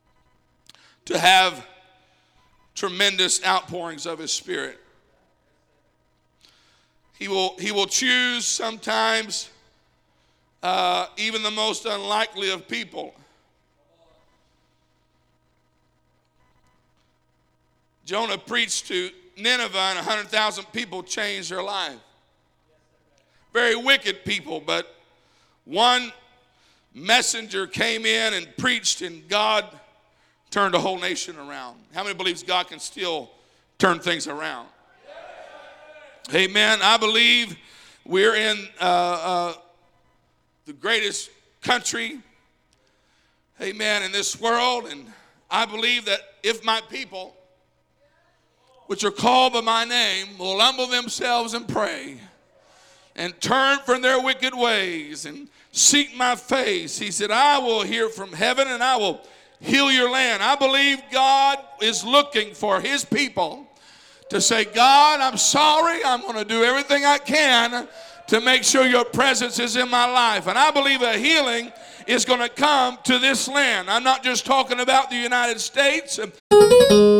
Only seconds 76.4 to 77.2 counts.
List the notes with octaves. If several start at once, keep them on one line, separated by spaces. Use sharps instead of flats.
G#4
A#4
B4
C#5
G#3 D#5